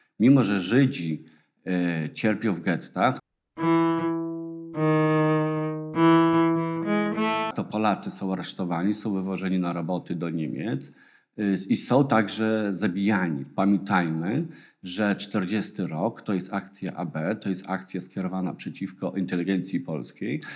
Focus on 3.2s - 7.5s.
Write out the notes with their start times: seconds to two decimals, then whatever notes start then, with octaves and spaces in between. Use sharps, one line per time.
3.59 E3
4.77 D#3
5.96 E3
6.56 E3
6.85 G#3
7.15 A3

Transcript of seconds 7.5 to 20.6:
to Polacy są aresztowani, są wywożeni na roboty do Niemiec i są także zabijani. Pamiętajmy, że 40 rok to jest akcja AB, to jest akcja skierowana przeciwko inteligencji polskiej